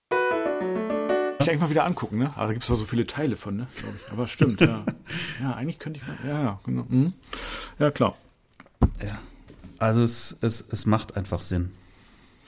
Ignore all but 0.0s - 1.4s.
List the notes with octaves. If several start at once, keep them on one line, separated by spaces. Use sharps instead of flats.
F#4 B4
E4 A4
D4 F#4
F#3
A3
A3 D4
D4 F#4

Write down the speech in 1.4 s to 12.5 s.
sich eigentlich mal wieder angucken, ne? Aber da gibt's doch so viele Teile von, ne? Aber stimmt, ja. ja, eigentlich könnte ich mal. Ja, ja, genau. Mhm. Ja, klar. Ja. Also es, es, es macht einfach Sinn.